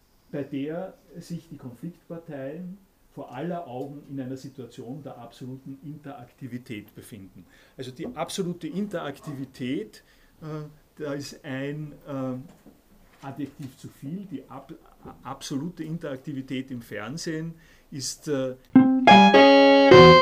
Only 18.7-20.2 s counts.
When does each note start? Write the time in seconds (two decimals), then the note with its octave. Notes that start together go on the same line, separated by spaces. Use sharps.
18.76 C4
19.07 G3 D5 F5 G#5
19.34 C#4 G#4 D#5
19.91 E2 C3 F#4 C5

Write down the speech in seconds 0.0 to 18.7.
bei der sich die Konfliktparteien vor aller Augen in einer Situation der absoluten Interaktivität befinden. Also die absolute Interaktivität, da ist ein Adjektiv zu viel. Die ab, absolute Interaktivität im Fernsehen ist äh,